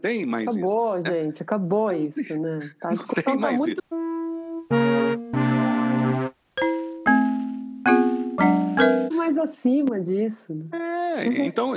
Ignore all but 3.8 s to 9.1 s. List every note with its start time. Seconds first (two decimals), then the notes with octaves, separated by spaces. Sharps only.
3.91 E4
4.71 C#3 A#3 A#4
5.33 C3 D4
6.57 E4 C5
7.06 A3 C4
7.86 B3 C4 F4 G#4
8.38 F#3 G#3 D4 F#5
8.77 C4 A#4 B4 E5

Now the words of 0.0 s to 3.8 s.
tem mais acabou, isso. Acabou, né? gente, né? acabou isso, né? Tá, a discussão está muito